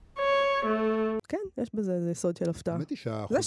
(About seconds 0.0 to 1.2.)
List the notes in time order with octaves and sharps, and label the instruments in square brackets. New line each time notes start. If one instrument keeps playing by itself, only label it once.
[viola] C#5
A3